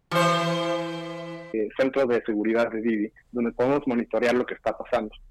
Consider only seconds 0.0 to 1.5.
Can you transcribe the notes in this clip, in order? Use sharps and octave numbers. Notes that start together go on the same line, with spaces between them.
E3 C5